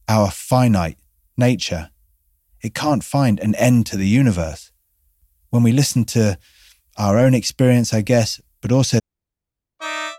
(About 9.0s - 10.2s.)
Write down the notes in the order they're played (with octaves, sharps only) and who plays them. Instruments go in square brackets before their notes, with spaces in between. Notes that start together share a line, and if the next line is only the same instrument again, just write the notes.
[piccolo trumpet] D#4 [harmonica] D5 E5 D6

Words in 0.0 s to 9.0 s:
our finite nature. It can't find an end to the universe. When we listen to our own experience, I guess, but also